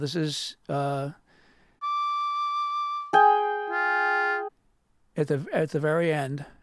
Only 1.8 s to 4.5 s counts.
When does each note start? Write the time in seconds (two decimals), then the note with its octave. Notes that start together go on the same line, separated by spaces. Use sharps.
1.83 D6
3.13 G#4 G5
3.70 F4